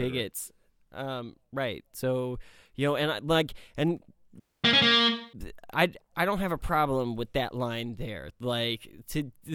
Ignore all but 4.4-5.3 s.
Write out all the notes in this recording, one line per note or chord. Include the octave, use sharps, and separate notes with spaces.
A#3
C#4
A#3